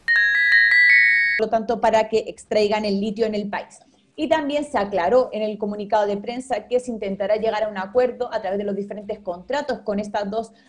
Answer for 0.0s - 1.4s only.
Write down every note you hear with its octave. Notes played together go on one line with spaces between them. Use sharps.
A#6
G#6
B6
A#6
B6
C#7